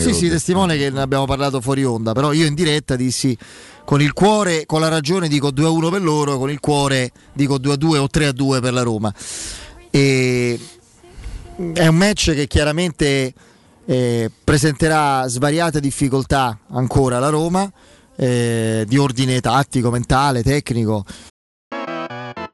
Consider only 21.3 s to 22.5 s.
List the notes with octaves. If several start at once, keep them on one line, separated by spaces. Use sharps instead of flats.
A#3 C4 C#4 E4 C#5 G#5
E3 B3 E4 C#5 D#5 G5
B2 F#4 D5 G#5
F2 A3 E4 B4 A5 C6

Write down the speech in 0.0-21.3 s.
Sì, sì, testimone che ne abbiamo parlato fuori onda, però io in diretta dissi con il cuore, con la ragione dico 2-1 per loro, con il cuore dico 2-2 o 3-2 per la Roma. E è un match che chiaramente eh, presenterà svariate difficoltà ancora alla Roma eh, di ordine tattico, mentale, tecnico,